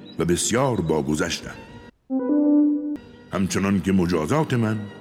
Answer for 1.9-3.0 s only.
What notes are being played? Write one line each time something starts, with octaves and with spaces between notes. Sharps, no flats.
C4
B4
D4